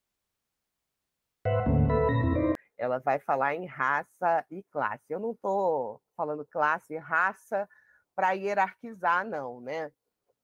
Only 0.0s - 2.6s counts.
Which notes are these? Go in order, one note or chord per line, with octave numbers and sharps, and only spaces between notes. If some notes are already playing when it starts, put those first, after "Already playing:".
G#2 B4 C5 E5 F#5
D2 G#2 D3 A3 A#3 C#4
A4 B4 E5 B5
A#2 C#4 A#6
F2 C4 E4
D#4 C5 D5